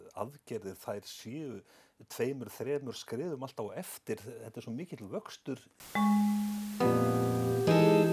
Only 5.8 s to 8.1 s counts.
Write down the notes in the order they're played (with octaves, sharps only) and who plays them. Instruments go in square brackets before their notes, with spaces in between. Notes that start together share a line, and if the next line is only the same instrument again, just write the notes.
[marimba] G#3 C#6
[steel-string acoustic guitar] F2 [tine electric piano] A#2 B3 [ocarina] G4
[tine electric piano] E3 G#4 [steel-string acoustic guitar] G#3 D#4 A4